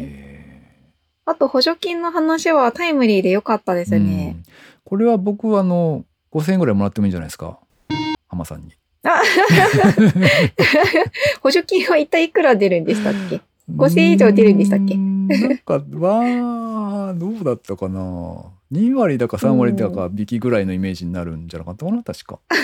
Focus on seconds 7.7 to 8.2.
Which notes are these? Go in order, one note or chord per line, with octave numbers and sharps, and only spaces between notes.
D#4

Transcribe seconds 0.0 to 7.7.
えあと補助金の話はタイムリーで良かったですーね。うん。これは僕あの5000円ぐらいもらってもいいんじゃないですか？